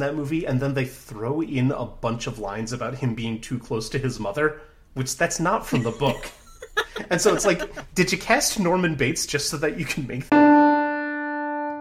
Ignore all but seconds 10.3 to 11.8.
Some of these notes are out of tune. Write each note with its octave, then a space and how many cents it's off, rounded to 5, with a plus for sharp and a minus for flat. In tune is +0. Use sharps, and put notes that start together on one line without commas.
D4 +5